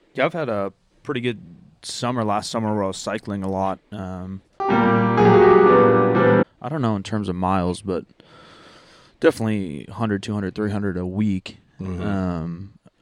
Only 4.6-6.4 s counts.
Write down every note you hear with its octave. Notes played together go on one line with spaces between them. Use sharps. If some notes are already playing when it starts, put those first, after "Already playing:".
Already playing: G4
A#2 G3 A#3
A#2 F#3 A#3 G#4
G4
F#4
G4
A#2 G3 B3 D4
C3 E3 G3 B3 D4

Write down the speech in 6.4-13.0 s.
I don't know in terms of miles, but definitely 100, 200, 300 a week. Mm-hmm. Um,